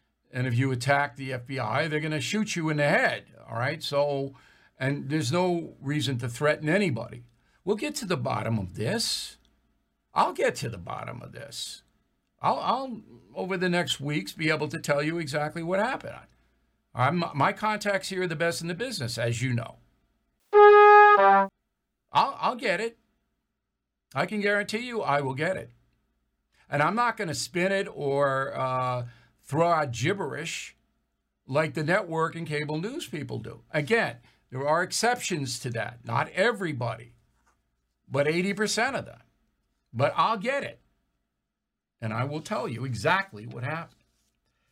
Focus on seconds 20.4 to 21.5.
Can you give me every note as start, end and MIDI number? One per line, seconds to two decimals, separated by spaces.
20.54 21.14 68
21.16 21.40 55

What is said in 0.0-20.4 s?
And if you attack the FBI, they're going to shoot you in the head. All right. So, and there's no reason to threaten anybody. We'll get to the bottom of this. I'll get to the bottom of this. I'll, I'll over the next weeks, be able to tell you exactly what happened. I'm, my contacts here are the best in the business, as you know.